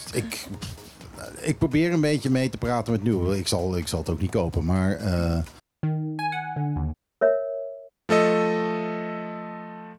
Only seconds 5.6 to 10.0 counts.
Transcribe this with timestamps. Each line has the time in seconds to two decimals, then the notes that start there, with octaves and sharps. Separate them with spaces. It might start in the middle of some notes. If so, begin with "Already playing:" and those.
5.83 D#3
6.19 G#5
6.32 F#5
6.56 D3
6.76 D#2
7.21 A#4 C#5 E5
8.09 F3 A3 A4 D#5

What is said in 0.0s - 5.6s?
ik, ik probeer een beetje mee te praten met nu. Ik zal, ik zal het ook niet kopen, maar eh,